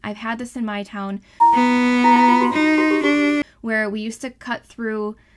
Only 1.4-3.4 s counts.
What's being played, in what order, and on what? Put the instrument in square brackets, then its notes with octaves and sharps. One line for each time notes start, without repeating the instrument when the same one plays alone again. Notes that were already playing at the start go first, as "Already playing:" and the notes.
Already playing: [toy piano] E4
[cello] B3
[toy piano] E4
E4
F4
F#4
[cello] D#4
[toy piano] F#4
G4
[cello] D4 [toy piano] G4